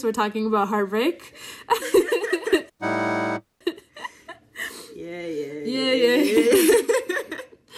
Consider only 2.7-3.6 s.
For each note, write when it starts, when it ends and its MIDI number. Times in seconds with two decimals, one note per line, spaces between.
2.82 3.36 45
2.82 3.36 55
2.82 3.36 63
2.82 3.36 64
2.82 3.36 78